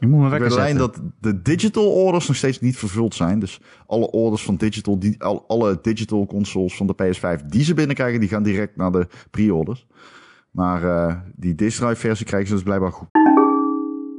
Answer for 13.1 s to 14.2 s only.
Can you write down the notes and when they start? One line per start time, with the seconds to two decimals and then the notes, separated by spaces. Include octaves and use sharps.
13.15 D#4
13.26 C#4
13.37 G#4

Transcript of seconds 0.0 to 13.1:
Je moet alleen zetten. dat de digital orders nog steeds niet vervuld zijn. Dus alle orders van digital, die, al, alle digital consoles van de PS5 die ze binnenkrijgen, die gaan direct naar de pre-orders. Maar eh, die disk drive versie krijgen ze dus blijkbaar